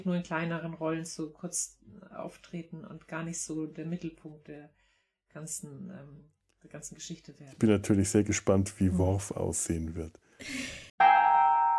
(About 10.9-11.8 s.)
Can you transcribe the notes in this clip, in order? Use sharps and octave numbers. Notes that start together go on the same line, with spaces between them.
G5 G#5 A#5 E6 C7 D7